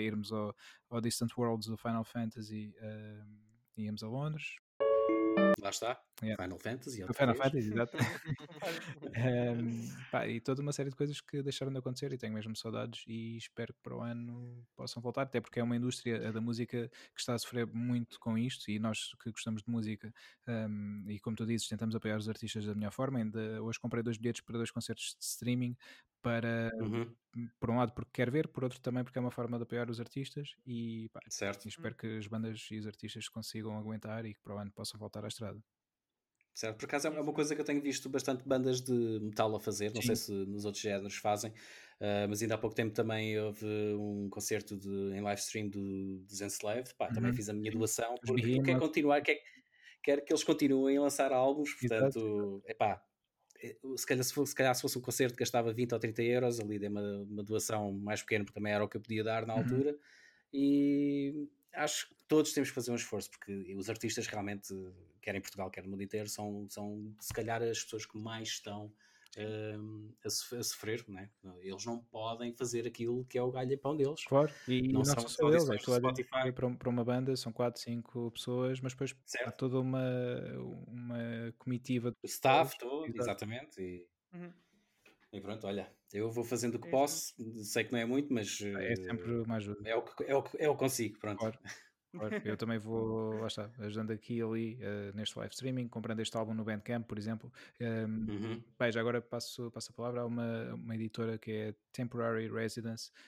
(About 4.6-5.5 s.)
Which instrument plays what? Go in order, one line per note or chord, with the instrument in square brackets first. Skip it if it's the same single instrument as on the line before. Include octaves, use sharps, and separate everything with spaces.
[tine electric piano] A4 [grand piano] C#5
[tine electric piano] E4
[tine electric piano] G3 [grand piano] D5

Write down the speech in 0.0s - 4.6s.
em irmos ao, ao Distant Worlds do Final Fantasy. Um, íamos a Londres.